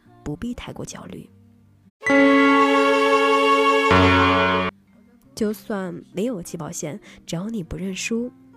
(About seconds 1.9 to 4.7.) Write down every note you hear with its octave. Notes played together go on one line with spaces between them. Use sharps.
C#4 A4 C#5 B6
F#2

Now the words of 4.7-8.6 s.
就算没有起跑线，只要你不认输，